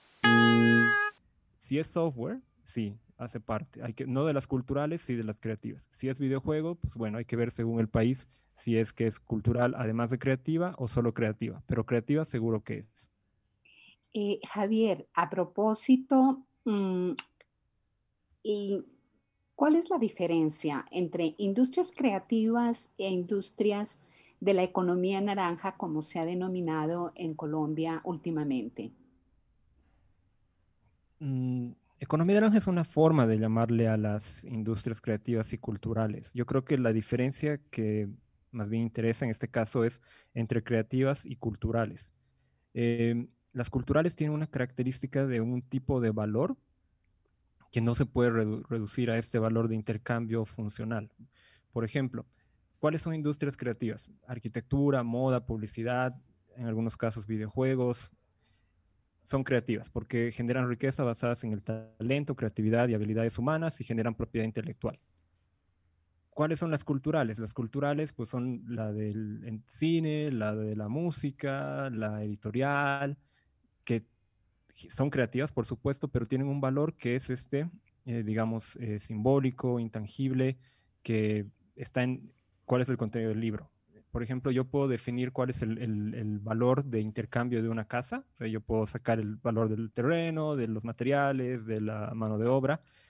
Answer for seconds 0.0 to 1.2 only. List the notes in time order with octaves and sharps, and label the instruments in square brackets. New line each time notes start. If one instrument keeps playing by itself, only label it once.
[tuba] A#2 [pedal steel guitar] G#4